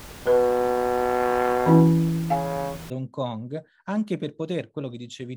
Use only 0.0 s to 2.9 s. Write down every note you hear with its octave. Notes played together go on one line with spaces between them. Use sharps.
B2 B4
E3 C#4 E4
C#3 F5 G#5